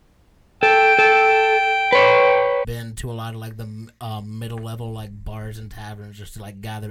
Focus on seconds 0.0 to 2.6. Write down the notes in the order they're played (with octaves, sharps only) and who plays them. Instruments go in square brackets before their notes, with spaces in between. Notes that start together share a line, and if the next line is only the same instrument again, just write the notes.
[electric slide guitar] A4 [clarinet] G5
[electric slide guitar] A4
B4 C#5